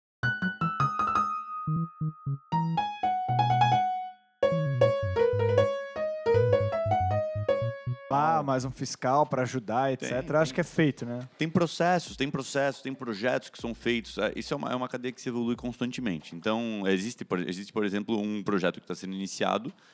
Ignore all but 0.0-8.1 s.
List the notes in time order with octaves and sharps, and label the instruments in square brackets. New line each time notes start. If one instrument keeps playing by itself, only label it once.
[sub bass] B2 [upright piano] F#6
[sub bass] F#3 [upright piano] F#6
[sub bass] E3 [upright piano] E6
[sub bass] C#3 [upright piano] D#6
[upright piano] D#6
E6
D#6
[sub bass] D#3
E3
D#3
C#3
[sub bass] E3 [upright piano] A#5
[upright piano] G#5
F#5
[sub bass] B2 [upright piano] F#5
[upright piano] G#5
F#5
G#5
F#5
C#5
[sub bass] E3
D#3
C#3
B2
[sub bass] A#2 [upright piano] C#5
[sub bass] G#2
F#2
[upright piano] A#4
B4
[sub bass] G#2
[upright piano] A#4
B4
C#5
D#5
A#4
[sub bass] G#2 [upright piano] B4
[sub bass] A#2
G#2
[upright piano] C#5
[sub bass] G#2
[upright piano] E5
[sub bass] G#2
[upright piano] F#5
[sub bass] F#2
[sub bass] G#2 [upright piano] D#5
[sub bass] G#2
[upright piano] C#5
[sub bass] A#2
B2